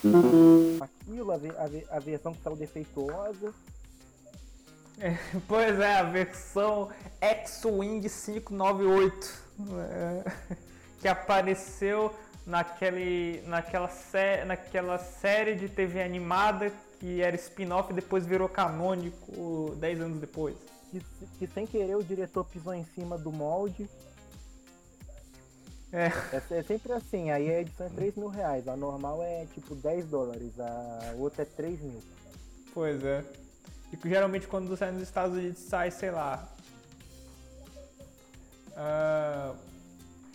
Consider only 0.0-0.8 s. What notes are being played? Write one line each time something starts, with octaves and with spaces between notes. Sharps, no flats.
G#2
F3
B2
E3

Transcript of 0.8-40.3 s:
aquilo, a, a, a versão que saiu defeituosa. É, pois é, a versão X-Wing 598 é, que apareceu naquele, naquela, sé, naquela série de TV animada que era spin-off e depois virou canônico 10 anos depois. Que, que, sem querer o diretor pisou em cima do molde. É. é. é. sempre assim, aí a edição é 3 mil reais, a normal é tipo 10 dólares, a outra é 3 mil. Pois é. E geralmente quando sai nos Estados Unidos sai, sei lá. Uh,